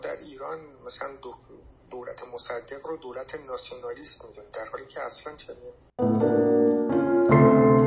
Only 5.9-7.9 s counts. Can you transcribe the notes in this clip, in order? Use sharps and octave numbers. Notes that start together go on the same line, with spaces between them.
A2 B3
A#3 D4 F#4
C#4 F4
D2 C3 C4 A4 C6 C7